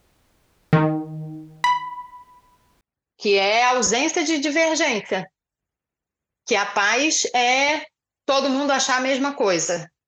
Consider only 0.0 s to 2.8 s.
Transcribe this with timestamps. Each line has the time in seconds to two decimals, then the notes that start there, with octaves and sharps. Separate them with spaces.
0.73 D#3
1.64 B5